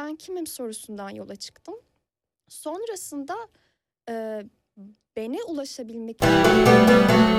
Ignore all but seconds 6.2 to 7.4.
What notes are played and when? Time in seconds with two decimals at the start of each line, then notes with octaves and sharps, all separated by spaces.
6.22 E3 G3
6.44 F#3 A3
6.66 G3 B3
6.87 G3 B3
7.08 F#3 A3